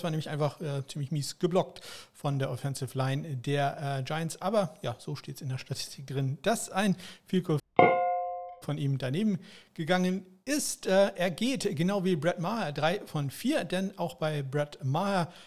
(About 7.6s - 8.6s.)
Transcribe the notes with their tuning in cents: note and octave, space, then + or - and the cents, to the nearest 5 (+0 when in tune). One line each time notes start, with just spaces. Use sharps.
C5 +0 F5 +35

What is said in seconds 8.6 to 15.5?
von ihm daneben gegangen ist, äh, er geht genau wie Brett Maher 3 von 4, denn auch bei Brett Maher